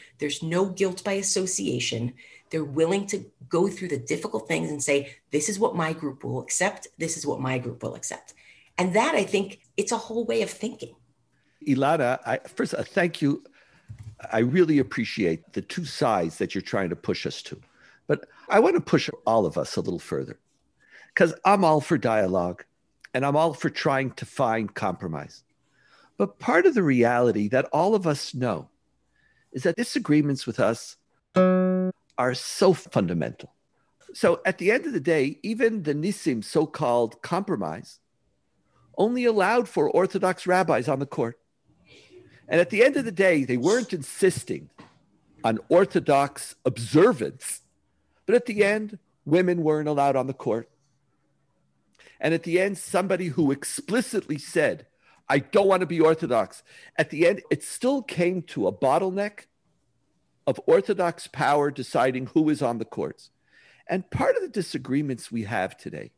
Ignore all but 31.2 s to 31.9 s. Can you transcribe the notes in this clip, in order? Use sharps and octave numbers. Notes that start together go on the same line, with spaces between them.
F#3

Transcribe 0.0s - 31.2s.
There's no guilt by association. They're willing to go through the difficult things and say, this is what my group will accept. This is what my group will accept. And that, I think, it's a whole way of thinking. Ilana, I, first, uh, thank you. I really appreciate the two sides that you're trying to push us to. But I want to push all of us a little further because I'm all for dialogue and I'm all for trying to find compromise. But part of the reality that all of us know is that disagreements with us